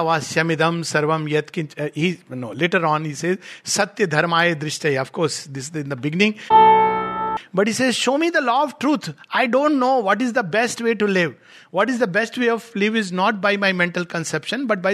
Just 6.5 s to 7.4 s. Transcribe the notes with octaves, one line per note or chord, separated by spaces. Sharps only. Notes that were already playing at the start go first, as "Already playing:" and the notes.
Already playing: B1 A4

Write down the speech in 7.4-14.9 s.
But he says, Show me the law of truth. I don't know what is the best way to live. What is the best way of live is not by my mental conception, but by